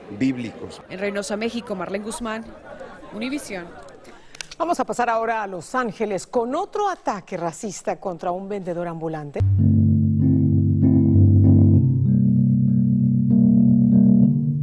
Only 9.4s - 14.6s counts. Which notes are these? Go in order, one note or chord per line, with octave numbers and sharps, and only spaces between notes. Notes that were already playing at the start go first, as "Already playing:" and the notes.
Already playing: G2
D3 A3 C4 E4
G2
D3 A3 C4 E4
G2
D3 A3 C4 E4
G2
D3 A3 C4 E4
C3
G3 A#3
C3
G3 A#3
C3
G3 A#3
C3
G3 A#3
D3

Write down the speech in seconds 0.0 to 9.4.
bíblicos. En Reynosa, México, Marlene Guzmán, Univisión. Vamos a pasar ahora a Los Ángeles con otro ataque racista contra un vendedor ambulante.